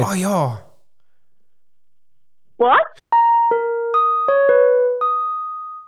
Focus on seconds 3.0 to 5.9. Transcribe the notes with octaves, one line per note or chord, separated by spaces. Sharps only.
A#5
A#4
D#6
C#5
B4
D#6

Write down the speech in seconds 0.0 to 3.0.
oh ja. Wat?